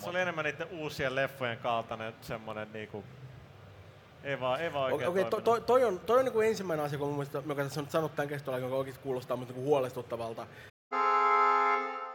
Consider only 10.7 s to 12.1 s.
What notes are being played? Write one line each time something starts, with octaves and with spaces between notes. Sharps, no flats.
C4 G#4 A4 F5